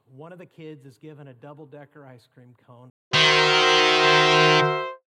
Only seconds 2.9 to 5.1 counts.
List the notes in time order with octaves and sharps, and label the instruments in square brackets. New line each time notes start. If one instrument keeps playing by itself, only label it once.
[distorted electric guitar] D#3 [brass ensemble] F#4 A#4 E5 [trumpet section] C5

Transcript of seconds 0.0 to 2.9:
One of the kids is given a double decker ice cream cone.